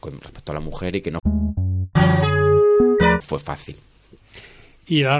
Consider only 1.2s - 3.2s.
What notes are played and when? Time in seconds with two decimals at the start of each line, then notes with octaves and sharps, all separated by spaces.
1.25 D#2 G#3 A3
1.57 F#2
1.95 F#2 D3 E3 F#3 C#4
2.22 G#4
2.80 B3
3.00 D#2 F3 A3 A#4 B4 D5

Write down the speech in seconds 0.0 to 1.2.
con respecto a la mujer y que no